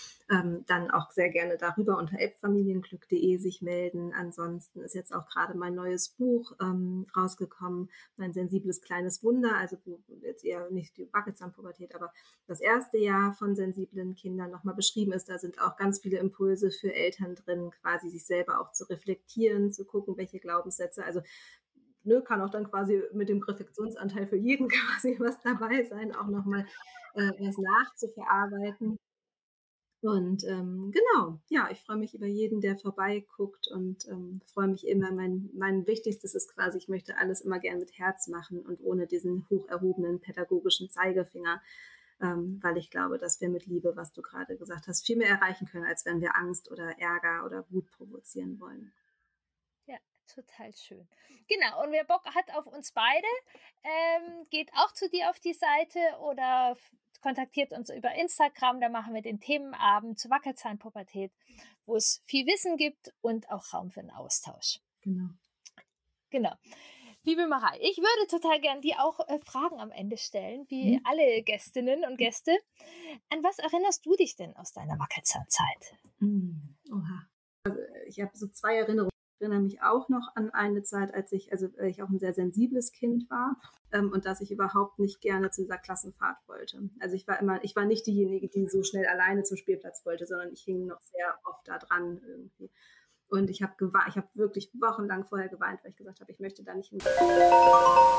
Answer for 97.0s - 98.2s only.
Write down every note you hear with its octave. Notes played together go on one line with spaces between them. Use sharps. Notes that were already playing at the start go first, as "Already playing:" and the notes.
C5 D5
F4 F5
D5
C5 F5
C5 A#5
C5 A#5
D6
C5 C6
C5 A#5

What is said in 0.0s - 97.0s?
Ähm, dann auch sehr gerne darüber unter elbfamilienglück.de sich melden. Ansonsten ist jetzt auch gerade mein neues Buch ähm, rausgekommen, mein sensibles kleines Wunder, also jetzt eher nicht die Wackelzahnpubertät, aber das erste Jahr von sensiblen Kindern nochmal beschrieben ist. Da sind auch ganz viele Impulse für Eltern drin, quasi sich selber auch zu reflektieren, zu gucken, welche Glaubenssätze, also ne, kann auch dann quasi mit dem Reflexionsanteil für jeden quasi was dabei sein, auch nochmal äh, was nachzuverarbeiten. Und ähm, genau, ja, ich freue mich über jeden, der vorbeiguckt und ähm, freue mich immer. Mein, mein Wichtigstes ist quasi, ich möchte alles immer gern mit Herz machen und ohne diesen hoch erhobenen pädagogischen Zeigefinger ähm, weil ich glaube, dass wir mit Liebe, was du gerade gesagt hast, viel mehr erreichen können, als wenn wir Angst oder Ärger oder Wut provozieren wollen. Ja, total schön. Genau, und wer Bock hat auf uns beide, ähm, geht auch zu dir auf die Seite oder kontaktiert uns über Instagram, da machen wir den Themenabend zur Wackelzahnpubertät, wo es viel Wissen gibt und auch Raum für einen Austausch. Genau. Genau. Liebe Marei, ich würde total gern dir auch äh, Fragen am Ende stellen, wie mhm. alle Gästinnen und Gäste. An was erinnerst du dich denn aus deiner Wackelzahnzeit? Mhm. Oha. Also ich habe so zwei Erinnerungen. Ich erinnere mich auch noch an eine Zeit, als ich, also äh, ich auch ein sehr sensibles Kind war ähm, und dass ich überhaupt nicht gerne zu dieser Klassenfahrt wollte. Also ich war immer, ich war nicht diejenige, die so schnell alleine zum Spielplatz wollte, sondern ich hing noch sehr oft da dran irgendwie. Und ich habe ich habe wirklich wochenlang vorher geweint, weil ich gesagt habe, ich möchte da nicht hin,